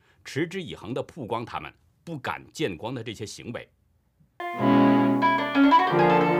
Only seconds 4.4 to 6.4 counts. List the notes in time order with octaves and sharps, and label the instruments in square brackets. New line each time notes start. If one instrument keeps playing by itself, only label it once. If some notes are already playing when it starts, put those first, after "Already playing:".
Already playing: [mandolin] F4
[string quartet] B2 G#3 C#4 E4
[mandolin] E4
D4
C#4
D4
E4
F#4
[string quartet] D3 F3 A#3 [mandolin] G4
[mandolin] G#4
A4
A4